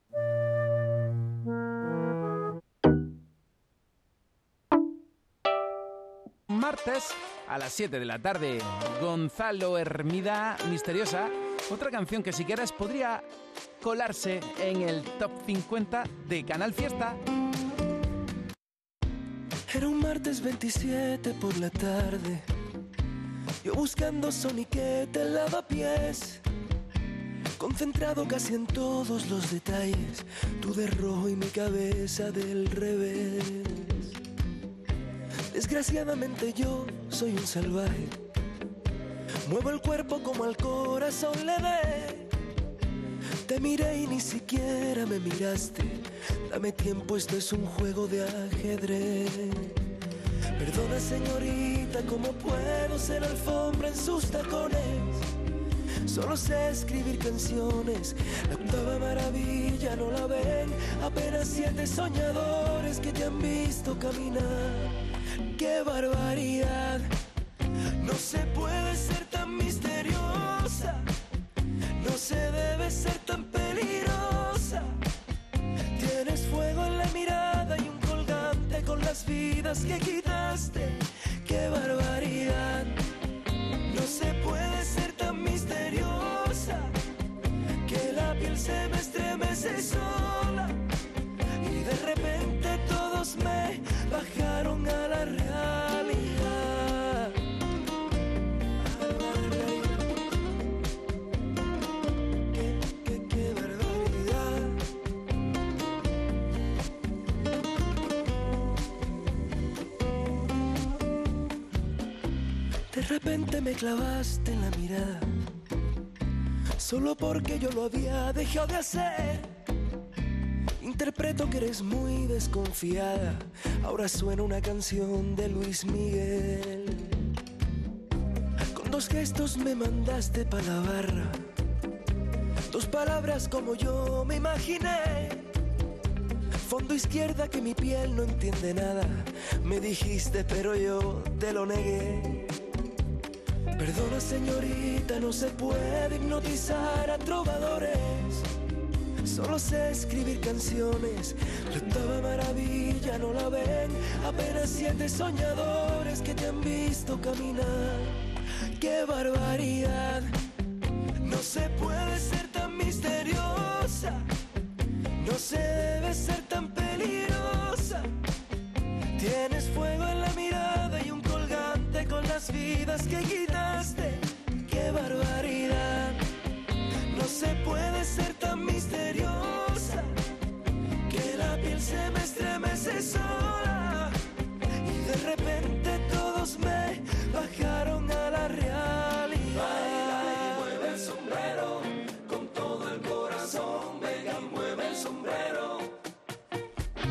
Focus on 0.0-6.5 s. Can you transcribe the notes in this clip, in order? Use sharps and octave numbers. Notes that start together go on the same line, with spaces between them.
A#2 D5
A#3
E3
G#4
D#2 D#3 B3 D#4 G4 F#6
D4 E4
G4 D5 E5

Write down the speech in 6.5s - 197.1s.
martes a las 7 de la tarde. Gonzalo Hermida Misteriosa, otra canción que si quieres podría colarse en el top 50 de Canal Fiesta. Era un martes 27 por la tarde. Yo buscando soniquete lavapiés. Concentrado casi en todos los detalles. Tú de rojo y mi cabeza del revés. Desgraciadamente yo soy un salvaje. Muevo el cuerpo como al corazón le dé. Te miré y ni siquiera me miraste. Dame tiempo, esto es un juego de ajedrez. Perdona señorita, ¿cómo puedo ser alfombra en sus tacones? Solo sé escribir canciones, la octava maravilla no la ven, apenas siete soñadores que te han visto caminar. ¡Qué barbaridad! No se puede ser tan misteriosa, no se debe ser tan peligrosa. Tienes fuego en la mirada y un colgante con las vidas que quitaste. ¡Qué barbaridad! No se puede ser A la realidad. Qué, qué, qué barbaridad. De repente me clavaste en la mirada, solo porque yo lo había dejado de hacer. Interpreto que eres muy desconfiada, ahora suena una canción de Luis Miguel. Con dos gestos me mandaste pa' la barra, dos palabras como yo me imaginé. Fondo izquierda que mi piel no entiende nada, me dijiste pero yo te lo negué. Perdona señorita, no se puede hipnotizar a trovadores. Solo sé escribir canciones, la octava maravilla no la ven. Apenas siete soñadores que te han visto caminar. ¡Qué barbaridad! No se puede ser tan misteriosa, no se debe ser tan peligrosa. Tienes fuego en la mirada y un colgante con las vidas que quitaste.